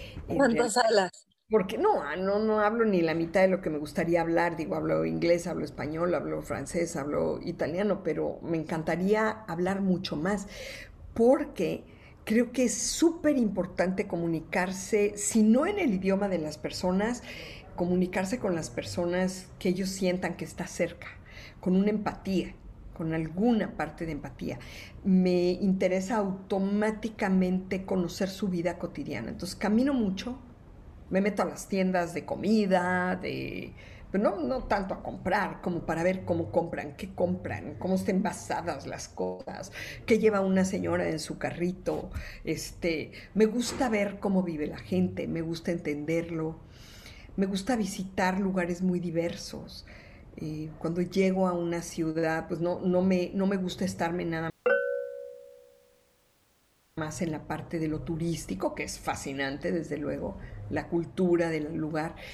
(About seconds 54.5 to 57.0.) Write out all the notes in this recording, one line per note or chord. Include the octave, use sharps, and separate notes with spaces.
B4 C#5